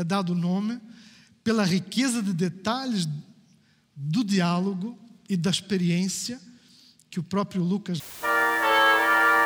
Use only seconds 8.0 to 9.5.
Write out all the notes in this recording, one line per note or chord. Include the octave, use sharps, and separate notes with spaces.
A#3 E4 G4 A#4 D5
A4 C#5
A#4 D5